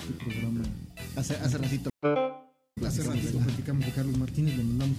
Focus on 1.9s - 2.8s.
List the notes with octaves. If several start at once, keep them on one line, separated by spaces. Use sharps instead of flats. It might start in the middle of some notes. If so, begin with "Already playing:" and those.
D3
C4